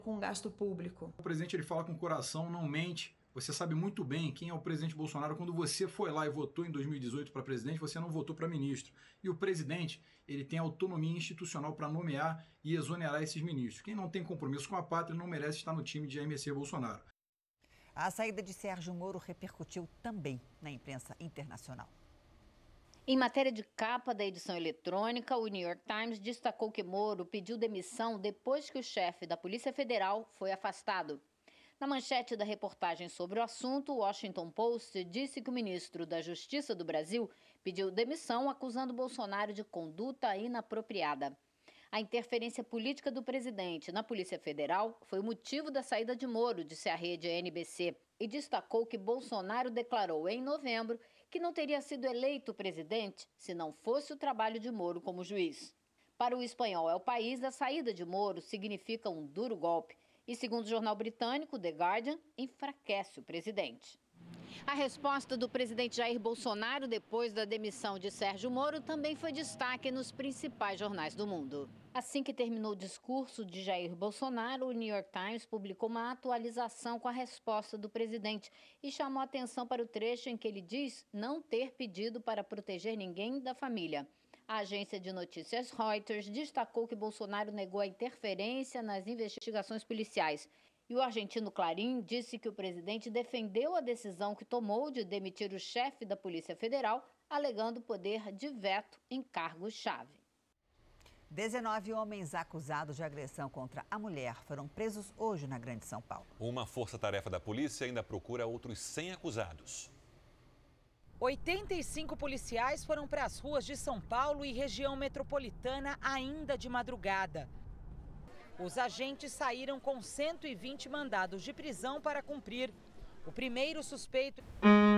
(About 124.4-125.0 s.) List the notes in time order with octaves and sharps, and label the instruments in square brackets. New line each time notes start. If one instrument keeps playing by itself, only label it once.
[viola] G#3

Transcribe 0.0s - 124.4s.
com o gasto público. O presidente ele fala com o coração, não mente. Você sabe muito bem quem é o presidente Bolsonaro. Quando você foi lá e votou em 2018 para presidente, você não votou para ministro. E o presidente, ele tem autonomia institucional para nomear e exonerar esses ministros. Quem não tem compromisso com a pátria não merece estar no time de AMC Bolsonaro. A saída de Sérgio Moro repercutiu também na imprensa internacional. Em matéria de capa da edição eletrônica, o New York Times destacou que Moro pediu demissão depois que o chefe da Polícia Federal foi afastado. Na manchete da reportagem sobre o assunto, o Washington Post disse que o ministro da Justiça do Brasil pediu demissão acusando Bolsonaro de conduta inapropriada. A interferência política do presidente na Polícia Federal foi o motivo da saída de Moro, disse a rede NBC, e destacou que Bolsonaro declarou em novembro que não teria sido eleito presidente se não fosse o trabalho de Moro como juiz. Para o espanhol É o País, a saída de Moro significa um duro golpe e, segundo o jornal britânico The Guardian, enfraquece o presidente. A resposta do presidente Jair Bolsonaro depois da demissão de Sérgio Moro também foi destaque nos principais jornais do mundo. Assim que terminou o discurso de Jair Bolsonaro, o New York Times publicou uma atualização com a resposta do presidente e chamou atenção para o trecho em que ele diz não ter pedido para proteger ninguém da família. A agência de notícias Reuters destacou que Bolsonaro negou a interferência nas investigações policiais e o argentino Clarim disse que o presidente defendeu a decisão que tomou de demitir o chefe da Polícia Federal, alegando poder de veto em cargos-chave. 19 homens acusados de agressão contra a mulher foram presos hoje na Grande São Paulo. Uma força-tarefa da polícia ainda procura outros 100 acusados. 85 policiais foram para as ruas de São Paulo e região metropolitana ainda de madrugada. Os agentes saíram com 120 mandados de prisão para cumprir. O primeiro suspeito